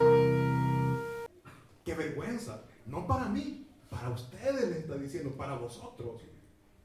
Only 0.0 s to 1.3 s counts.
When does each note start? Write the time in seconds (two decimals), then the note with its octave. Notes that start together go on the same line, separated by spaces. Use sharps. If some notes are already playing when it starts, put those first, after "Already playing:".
Already playing: E2 C3 E3 G3 A#4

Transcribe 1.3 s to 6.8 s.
Qué vergüenza. No para mí, para ustedes le está diciendo, para vosotros.